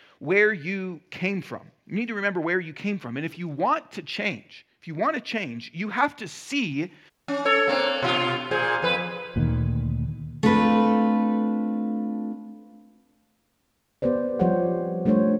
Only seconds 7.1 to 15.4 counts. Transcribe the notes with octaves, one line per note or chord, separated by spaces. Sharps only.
C#4
A4 C#5
A#3 C4 D4
B2 F4
A#2 G#4 C5
F2 B4
D2 A#2 D#3
A3 C4 D4 F4 B4
B3 G4 B4 C5 D5
F3 G3 G4 C5 C#5 F#5
G3 A3 D4 C5 C#5